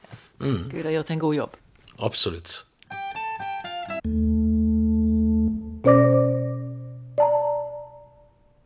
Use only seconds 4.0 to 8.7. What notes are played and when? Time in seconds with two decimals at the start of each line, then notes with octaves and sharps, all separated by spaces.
4.05 D#2 A3
5.84 B2 C#4 C5 D5 D6 A#6
7.18 D5 A5 A#5